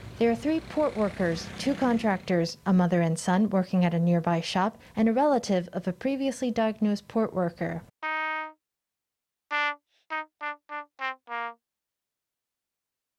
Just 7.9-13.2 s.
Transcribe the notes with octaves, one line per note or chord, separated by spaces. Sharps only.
D#4
D4
D#4
D4
D4
C4
A#3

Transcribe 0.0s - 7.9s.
There are three port workers, two contractors, a mother and son working at a nearby shop, and a relative of a previously diagnosed port worker.